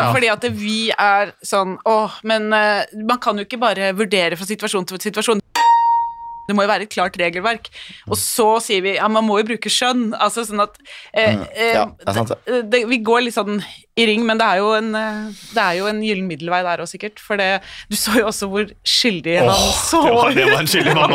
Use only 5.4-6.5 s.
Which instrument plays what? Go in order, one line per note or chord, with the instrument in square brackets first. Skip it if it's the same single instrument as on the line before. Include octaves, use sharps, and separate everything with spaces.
[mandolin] A#5